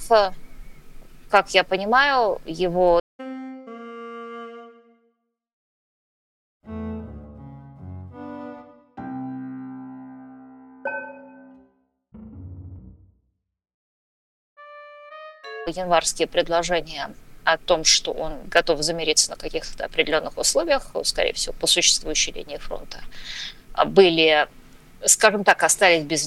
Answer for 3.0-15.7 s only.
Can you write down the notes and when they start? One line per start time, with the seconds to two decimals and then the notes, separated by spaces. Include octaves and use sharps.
3.19 C4
3.68 A#3
6.63 E2 A3
7.03 D2 G#2
7.35 C#3
7.76 F#2
8.12 B3 D4
8.97 C2 C3 G5
10.85 C#5 A5
12.14 B1 G3 A3
12.33 D#1 F#2 C#4
12.76 B1
14.58 D5
15.11 D#5
15.44 A4 C#5 F5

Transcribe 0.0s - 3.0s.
э, как я понимаю, его